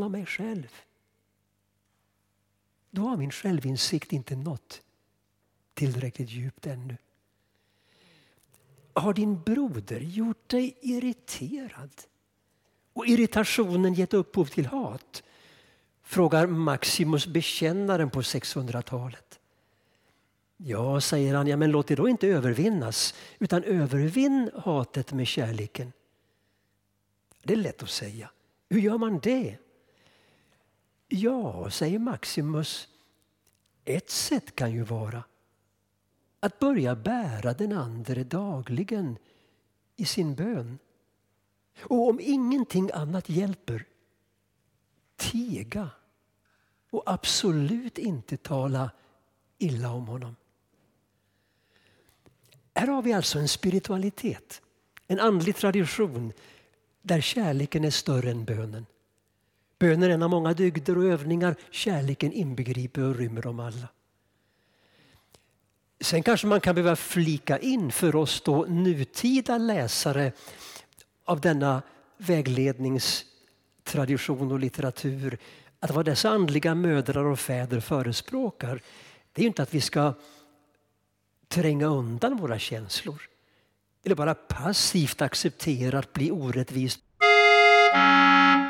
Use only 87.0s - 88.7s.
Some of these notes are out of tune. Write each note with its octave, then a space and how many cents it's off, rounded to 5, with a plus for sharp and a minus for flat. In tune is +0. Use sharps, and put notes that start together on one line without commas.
G#4 +5 F5 +0
F#3 +20 C#4 +0